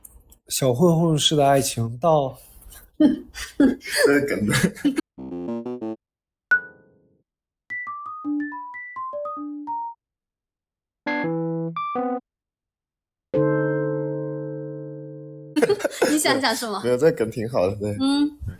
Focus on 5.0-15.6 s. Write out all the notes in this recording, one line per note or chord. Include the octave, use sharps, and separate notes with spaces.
C2
F2
A#2
B2
A2
F#6
B6
D6
D#6
D4
A6
B5
B6
C6
D5
D#6
D4
A#5
B3 D4 G#6 C7
E3
D6
B3 C4
D3 D#4 A4 C5